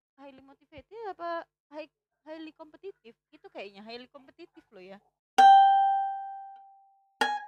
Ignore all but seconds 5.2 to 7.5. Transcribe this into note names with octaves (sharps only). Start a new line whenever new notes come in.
G5
G#5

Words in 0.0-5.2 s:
highly motivated apa high highly kompetitif itu kayaknya highly kompetitif loh ya.